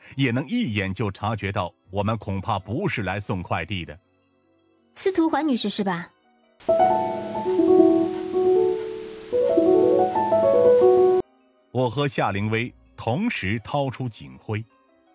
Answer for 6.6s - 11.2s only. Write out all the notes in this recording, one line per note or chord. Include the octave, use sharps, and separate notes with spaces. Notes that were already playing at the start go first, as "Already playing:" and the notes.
E5
F#5
A5
A5
F#4
E4
F#4
E4
F#4
F#4
F#4
A4
B4
C#5
E5
E4
F#4
A4
B4
C#5
F#5
A5
E5
C#5
B4
B4
F#4
F#4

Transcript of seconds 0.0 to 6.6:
也能一眼就察觉到我们恐怕不是来送快递的。司徒环女士是吧？